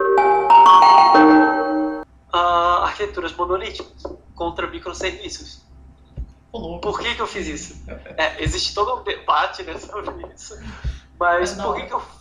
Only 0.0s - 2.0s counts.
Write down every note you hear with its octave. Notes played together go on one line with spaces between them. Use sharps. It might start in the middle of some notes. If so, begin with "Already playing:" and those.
Already playing: G4 A#4 C#5
G#5
A#5
C#6
G5
G5
D#4 A#4 C#5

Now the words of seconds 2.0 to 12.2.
uh, arquiteturas monolíticas contra microserviços. Por que, que eu fiz isso? É, existe todo um debate né, sobre isso, mas por que, que eu.